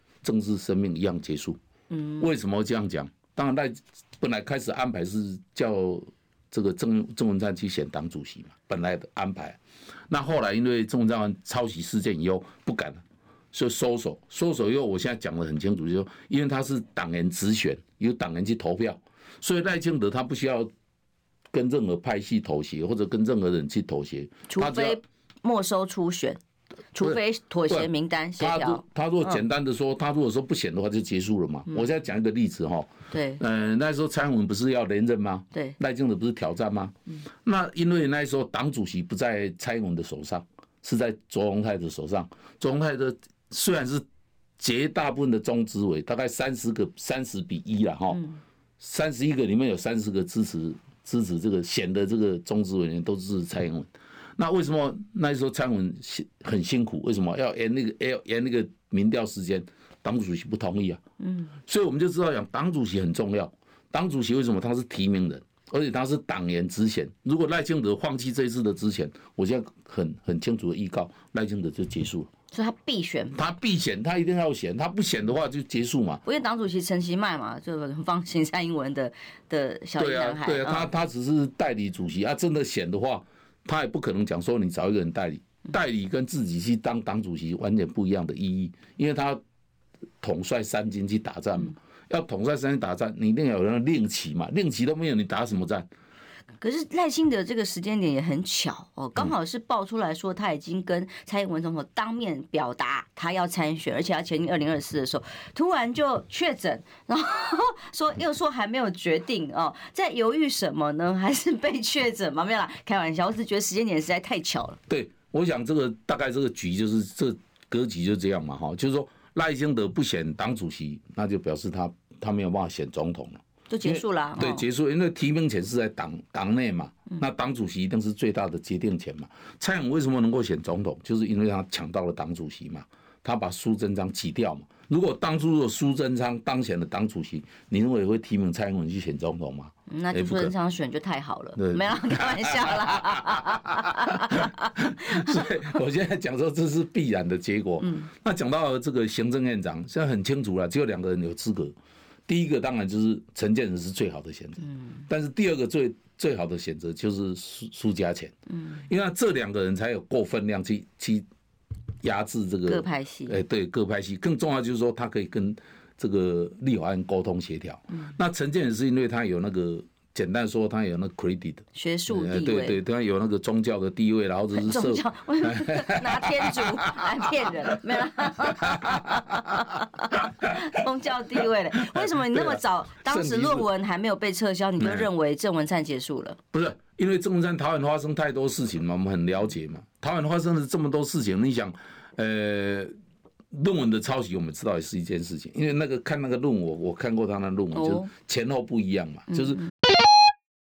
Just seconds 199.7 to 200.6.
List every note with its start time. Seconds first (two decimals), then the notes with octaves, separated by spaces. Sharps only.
199.84 B4
199.89 G4
199.94 F5
199.99 A#4
200.05 G#5